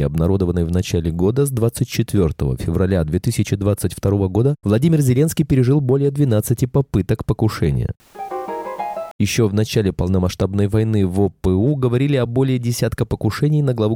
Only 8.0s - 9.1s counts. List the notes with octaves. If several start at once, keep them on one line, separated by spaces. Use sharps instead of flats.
G#4 G5
D#4 F#4 G4 C5
E4 G#4 A#4 D#5
G#4 B4 C5
D#5 F5 G#5
E5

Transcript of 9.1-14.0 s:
Еще в начале полномасштабной войны в ОПУ говорили о более десятка покушений на главу